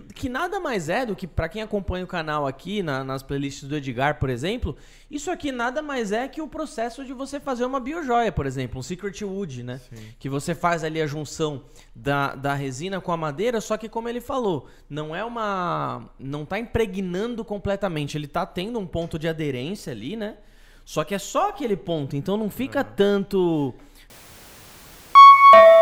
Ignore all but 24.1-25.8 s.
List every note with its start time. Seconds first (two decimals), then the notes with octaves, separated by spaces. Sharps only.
25.15 C#6
25.53 E5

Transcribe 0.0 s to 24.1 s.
que nada mais é do que, para quem acompanha o canal aqui, na- nas playlists do Edgar, por exemplo, isso aqui nada mais é que o processo de você fazer uma biojoia, por exemplo, um Secret Wood, né? Que você faz ali a junção da, da resina com a madeira, só que como ele falou, não é uma. não tá impregnando completamente, ele tá tendo um ponto de aderência ali, né? Só que é só aquele ponto, então não fica tanto.